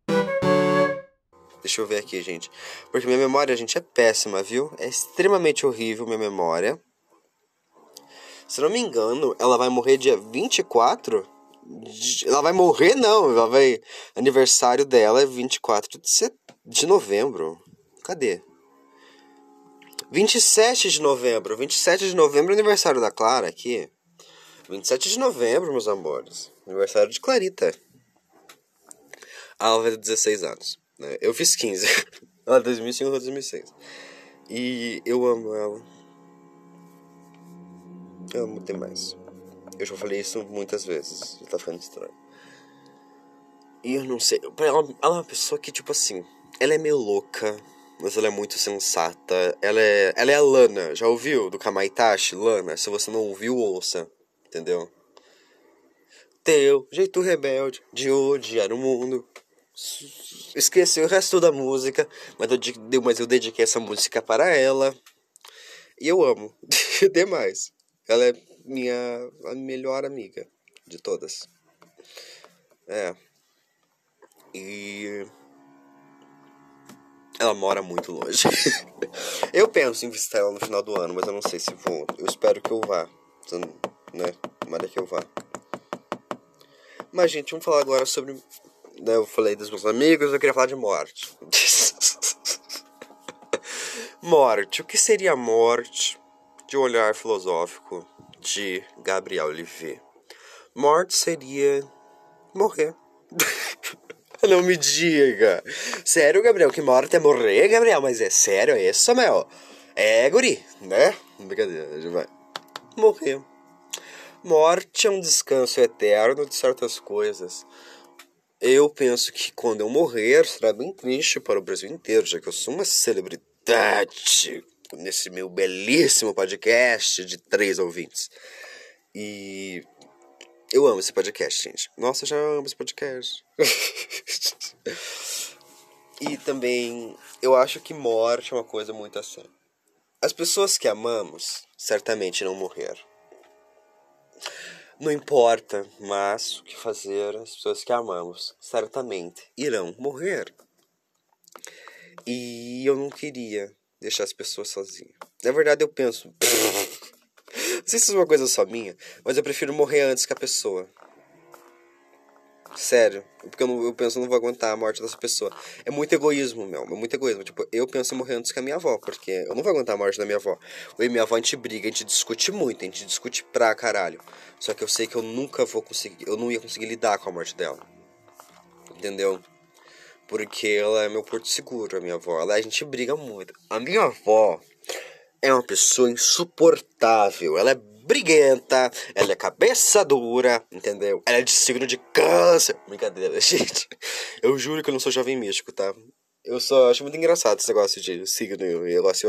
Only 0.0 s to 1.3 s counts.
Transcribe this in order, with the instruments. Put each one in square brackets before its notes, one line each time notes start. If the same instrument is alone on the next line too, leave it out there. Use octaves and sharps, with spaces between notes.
[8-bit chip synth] E3 G3 [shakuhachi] B4
[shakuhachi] C#5
[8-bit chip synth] D3 F#3 [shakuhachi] C#5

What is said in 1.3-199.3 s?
Deixa eu ver aqui, gente. Porque minha memória, gente, é péssima, viu? É extremamente horrível minha memória. Se não me engano, ela vai morrer dia 24. Ela vai morrer, não. Ela vai. Aniversário dela é 24 de, set... de novembro. Cadê? 27 de novembro. 27 de novembro é aniversário da Clara aqui. 27 de novembro, meus amores. Aniversário de Clarita. Ela vai ter 16 anos. Né? Eu fiz 15. ela 2005 ou 2006. E eu amo ela. Eu amo demais. Eu já falei isso muitas vezes. Já tá ficando estranho. E eu não sei. Ela, ela é uma pessoa que, tipo assim. Ela é meio louca. Mas ela é muito sensata. Ela é, ela é a Lana. Já ouviu? Do Kamaitachi? Lana. Se você não ouviu, ouça. Entendeu? Teu jeito rebelde de odiar o mundo esqueci o resto da música, mas eu, mas eu dediquei essa música para ela. E eu amo demais. Ela é minha a melhor amiga de todas. É. E ela mora muito longe. eu penso em visitar ela no final do ano, mas eu não sei se vou. Eu espero que eu vá. Né? Tomara que eu vá. Mas, gente, vamos falar agora sobre né, eu falei dos meus amigos, eu queria falar de morte. morte. O que seria morte de um olhar filosófico de Gabriel Olivier? Morte seria morrer. Não me diga. Sério, Gabriel, que morte é morrer, Gabriel? Mas é sério isso, meu? É, guri, né? Brincadeira, gente vai. Morrer. Morte é um descanso eterno de certas coisas. Eu penso que quando eu morrer será bem triste para o Brasil inteiro, já que eu sou uma celebridade nesse meu belíssimo podcast de três ouvintes. E eu amo esse podcast, gente. Nossa, eu já amo esse podcast. e também eu acho que morte é uma coisa muito assim. As pessoas que amamos certamente não morreram. Não importa, mas o que fazer, as pessoas que amamos certamente irão morrer. E eu não queria deixar as pessoas sozinhas. Na verdade, eu penso. não sei se isso é uma coisa só minha, mas eu prefiro morrer antes que a pessoa. Sério. Porque eu, não, eu penso, eu não vou aguentar a morte dessa pessoa. É muito egoísmo, meu. É muito egoísmo. Tipo, eu penso em morrer antes que a minha avó, porque eu não vou aguentar a morte da minha avó. Eu e minha avó, a gente briga, a gente discute muito, a gente discute pra caralho. Só que eu sei que eu nunca vou conseguir, eu não ia conseguir lidar com a morte dela. Entendeu? Porque ela é meu porto seguro, a minha avó. Ela, a gente briga muito. A minha avó é uma pessoa insuportável. Ela é briguenta, ela é cabeça dura, entendeu? Ela é de signo de câncer. Brincadeira, gente. Eu juro que eu não sou jovem místico, tá? Eu só acho muito engraçado esse negócio de signo e negócio.